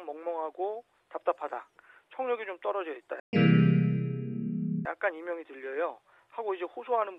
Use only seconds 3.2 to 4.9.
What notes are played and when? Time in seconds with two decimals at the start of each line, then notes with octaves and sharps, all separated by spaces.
3.33 C3 E3 G3 G#3 A#3